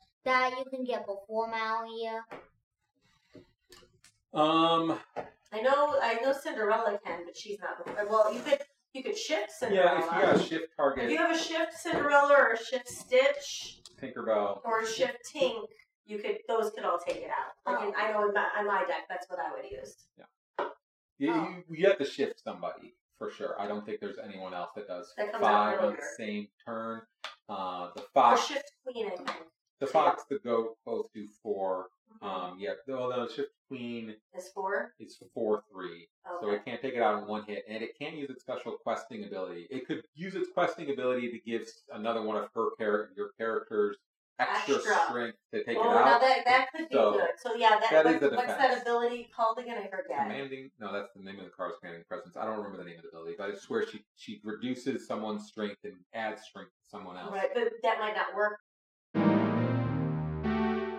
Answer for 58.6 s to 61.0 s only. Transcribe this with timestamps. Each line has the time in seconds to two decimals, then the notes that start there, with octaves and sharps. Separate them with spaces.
59.14 A2 E3 G3 G#3 A#3 D#4
59.54 A#2 C4
59.84 D#2
60.43 A3 F#4 G4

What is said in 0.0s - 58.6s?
That you can get before Maui. Um, I know, I know Cinderella can, but she's not. Well, you could You could shift Cinderella. Yeah, if you got a shift If you have a shift Cinderella or a shift Stitch Tinkerbell. or a shift Tink, you could those could all take it out. Like in, I know in my, on my deck, that's what I would use. You, Oh. you, you have to shift somebody for sure. I don't think there's anyone else that does That five out on the same turn. Uh, the Or fox, shift Queen, I think, the fox, the goat both do four. Mm-hmm. Um, yeah, no, the shift queen is four. It's four three, so it can't take it out in one hit, and it can't use its special questing ability. It could use its questing ability to give another one of her char- your characters extra, Extra. strength to take oh, it now out. that that could be So, good. So yeah, that, that is what- the what's that ability called again? I forget. Commanding, no, that's the name of the card's commanding presence. I don't remember the name of the ability, but I swear she she reduces someone's strength and adds strength to someone else. Right, but that might not work.